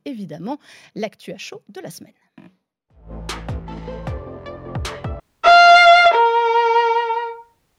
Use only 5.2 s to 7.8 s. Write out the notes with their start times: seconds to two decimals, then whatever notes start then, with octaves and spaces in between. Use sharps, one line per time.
5.45 F5
6.15 A#4